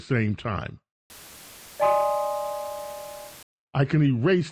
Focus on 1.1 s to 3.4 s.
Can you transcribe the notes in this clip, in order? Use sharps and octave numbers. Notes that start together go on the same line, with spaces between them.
D5 D#5 G#5 C6 D#6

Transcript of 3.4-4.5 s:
I can erase